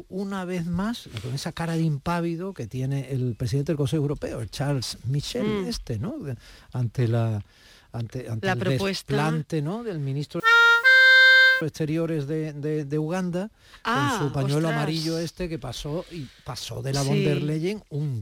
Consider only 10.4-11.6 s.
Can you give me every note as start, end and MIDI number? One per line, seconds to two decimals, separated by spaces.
10.45 10.75 70
10.85 11.58 72